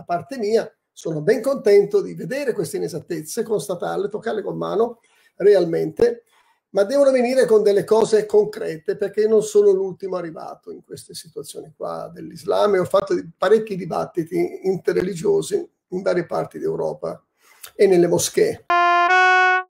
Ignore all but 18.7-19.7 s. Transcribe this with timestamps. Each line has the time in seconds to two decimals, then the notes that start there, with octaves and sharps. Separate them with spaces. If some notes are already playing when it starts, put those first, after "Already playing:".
Already playing: F4
19.09 F#4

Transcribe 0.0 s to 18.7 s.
parte mia, sono ben contento di vedere queste inesattezze, constatarle, toccarle con mano realmente. Ma devono venire con delle cose concrete perché non sono l'ultimo arrivato in queste situazioni qua dell'Islam e ho fatto parecchi dibattiti interreligiosi in varie parti d'Europa e nelle moschee,